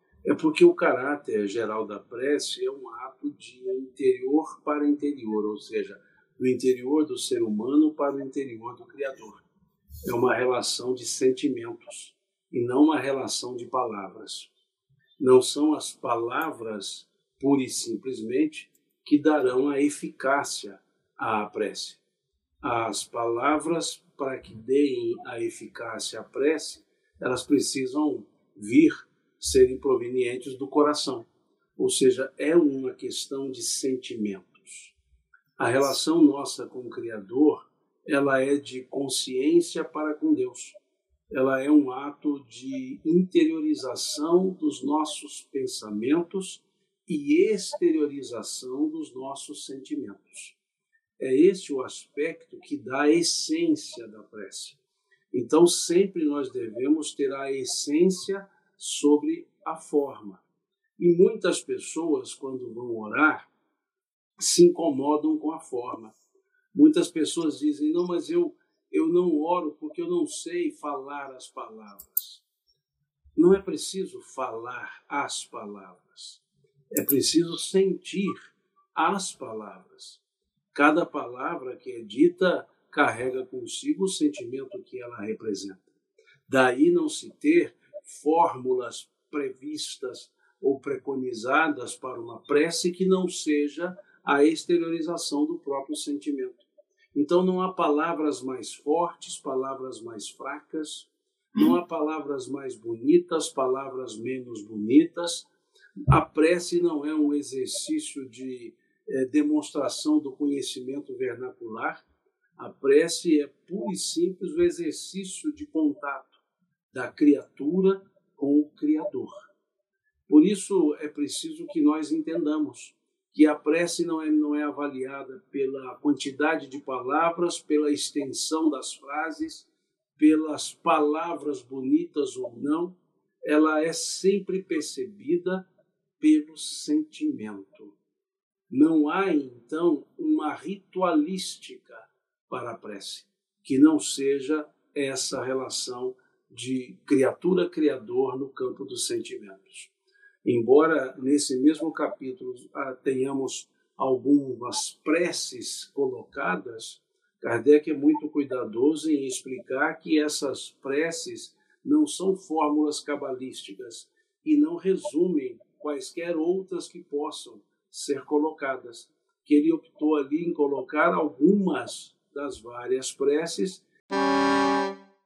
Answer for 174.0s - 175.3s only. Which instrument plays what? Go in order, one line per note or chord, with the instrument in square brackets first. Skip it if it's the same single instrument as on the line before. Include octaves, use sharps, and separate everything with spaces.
[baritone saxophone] G3 [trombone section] C#4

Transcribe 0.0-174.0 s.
é porque o caráter geral da prece é um ato de interior para interior, ou seja, do interior do ser humano para o interior do Criador. É uma relação de sentimentos e não uma relação de palavras. Não são as palavras, pura e simplesmente, que darão a eficácia à prece. As palavras para que deem a eficácia à prece, elas precisam vir serem provenientes do coração. Ou seja, é uma questão de sentimentos. A relação nossa com o Criador, ela é de consciência para com Deus. Ela é um ato de interiorização dos nossos pensamentos e exteriorização dos nossos sentimentos. É esse o aspecto que dá a essência da prece. Então, sempre nós devemos ter a essência sobre a forma. E muitas pessoas, quando vão orar, se incomodam com a forma. Muitas pessoas dizem: não, mas eu, eu não oro porque eu não sei falar as palavras. Não é preciso falar as palavras, é preciso sentir as palavras. Cada palavra que é dita carrega consigo o sentimento que ela representa. Daí não se ter fórmulas previstas ou preconizadas para uma prece que não seja a exteriorização do próprio sentimento. Então não há palavras mais fortes, palavras mais fracas, não há palavras mais bonitas, palavras menos bonitas. A prece não é um exercício de é, demonstração do conhecimento vernacular. A prece é puro e simples o exercício de contato da criatura com o Criador. Por isso é preciso que nós entendamos que a prece não é, não é avaliada pela quantidade de palavras, pela extensão das frases, pelas palavras bonitas ou não, ela é sempre percebida pelo sentimento. Não há, então, uma ritualística para a prece, que não seja essa relação de criatura-criador no campo dos sentimentos. Embora nesse mesmo capítulo ah, tenhamos algumas preces colocadas, Kardec é muito cuidadoso em explicar que essas preces não são fórmulas cabalísticas e não resumem quaisquer outras que possam ser colocadas. Que ele optou ali em colocar algumas das várias preces